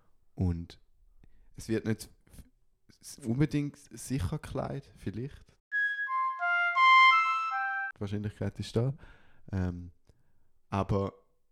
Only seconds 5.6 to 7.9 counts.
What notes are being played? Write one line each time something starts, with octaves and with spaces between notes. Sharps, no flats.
G#6
C6
F5
C6
E6
G5